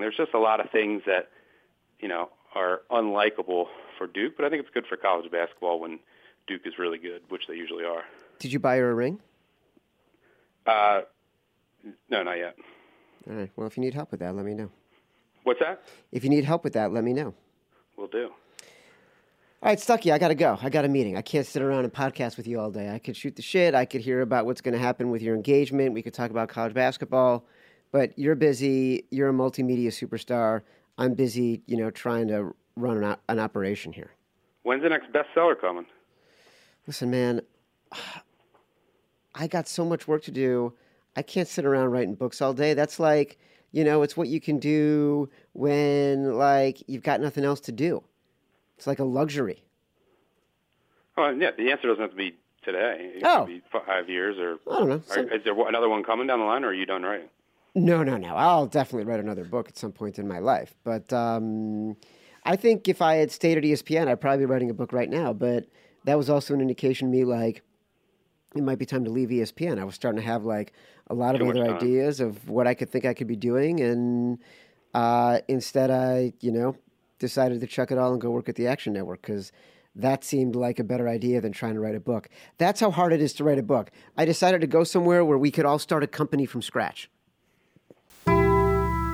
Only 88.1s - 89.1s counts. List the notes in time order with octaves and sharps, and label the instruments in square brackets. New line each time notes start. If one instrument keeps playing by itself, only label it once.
[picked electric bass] C#2 A#2 F3 [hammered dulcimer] E4 [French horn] G4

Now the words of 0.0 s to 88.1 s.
There's just a lot of things that you know are unlikable for Duke. But I think it's good for college basketball when Duke is really good, which they usually are. Did you buy her a ring? Uh, no, not yet. All right. Well, if you need help with that, let me know. What's that? If you need help with that, let me know. We'll do. All right, Stuckey, I got to go. I got a meeting. I can't sit around and podcast with you all day. I could shoot the shit. I could hear about what's going to happen with your engagement. We could talk about college basketball. But you're busy. You're a multimedia superstar. I'm busy, you know, trying to run an, an operation here. When's the next bestseller coming? Listen, man, I got so much work to do. I can't sit around writing books all day. That's like, you know, it's what you can do when like you've got nothing else to do. It's like a luxury. Oh yeah, the answer doesn't have to be today. It oh. could be five years or I don't know. Are, is there another one coming down the line, or are you done writing? No, no, no. I'll definitely write another book at some point in my life. But um, I think if I had stayed at ESPN, I'd probably be writing a book right now. But that was also an indication to me, like it might be time to leave ESPN. I was starting to have like a lot of Too other ideas of what I could think I could be doing, and uh, instead, I you know decided to chuck it all and go work at the Action Network because that seemed like a better idea than trying to write a book. That's how hard it is to write a book. I decided to go somewhere where we could all start a company from scratch.